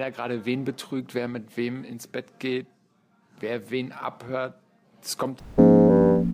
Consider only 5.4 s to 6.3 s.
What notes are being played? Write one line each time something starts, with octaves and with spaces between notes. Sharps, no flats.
G#2 F3 A#3 C#4
G2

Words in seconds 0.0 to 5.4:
da gerade wen betrügt, wer mit wem ins Bett geht, wer wen abhört, es kommt